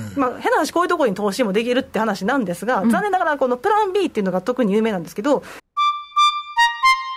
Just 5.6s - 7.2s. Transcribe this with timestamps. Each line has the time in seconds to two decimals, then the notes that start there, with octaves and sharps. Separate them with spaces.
5.77 D6
6.16 D6
6.57 A#5
6.83 C6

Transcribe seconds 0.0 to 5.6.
まあ、変な話、こういうところに投資もできるって話なんですが、うん、残念ながら、このプラン B っていうのが特に有名なんですけど、